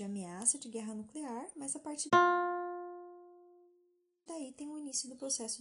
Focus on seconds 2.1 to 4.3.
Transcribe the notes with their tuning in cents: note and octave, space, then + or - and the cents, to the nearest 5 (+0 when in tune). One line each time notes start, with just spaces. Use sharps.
F4 +20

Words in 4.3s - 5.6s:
daí tem o início do processo